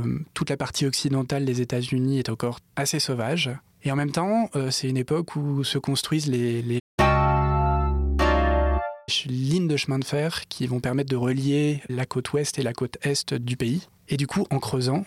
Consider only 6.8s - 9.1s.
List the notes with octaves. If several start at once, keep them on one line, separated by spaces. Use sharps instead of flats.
C#2 F#4 D#5 F5 G5 A5 E6
F#3 D#4 F4 D5 F5 A5